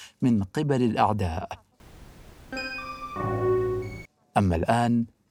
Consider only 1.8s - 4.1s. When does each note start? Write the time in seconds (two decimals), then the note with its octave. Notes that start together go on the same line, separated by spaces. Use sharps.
2.52 C4 G6 D#7
2.78 D6
3.16 A1 G2 F#4
3.82 C#7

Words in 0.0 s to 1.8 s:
من قبل الأعداء.